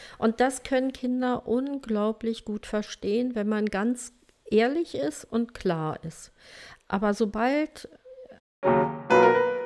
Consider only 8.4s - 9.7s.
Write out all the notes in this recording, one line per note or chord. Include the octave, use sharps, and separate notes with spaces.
D#2 C#3 F#3 C#4
B1 B2 F#3 A#3 F4 B4
A#4
B4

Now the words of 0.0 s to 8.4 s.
Und das können Kinder unglaublich gut verstehen, wenn man ganz ehrlich ist und klar ist. Aber sobald